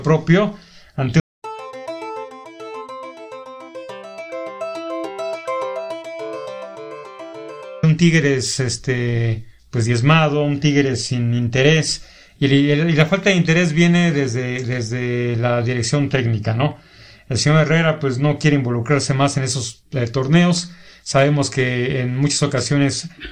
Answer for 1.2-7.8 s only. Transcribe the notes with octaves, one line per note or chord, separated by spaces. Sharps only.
A4
C4
C4
E4
A4
C4
C4
E4
A4
C4
C4
E4
A4
C4
C4
E4
C5
G3
E5
E4
C5
G3
E5
E4
C5
G3
E5
E4
C5
G3
E5
E4
E4
D3
C5
G3
E4
D3
C5
G3
E4
D3
C5
G3